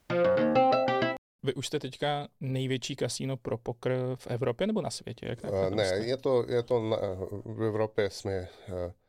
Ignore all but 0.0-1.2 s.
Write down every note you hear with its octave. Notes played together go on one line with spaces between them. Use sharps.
F3
F#2
D#2
C4
E5
G4
E4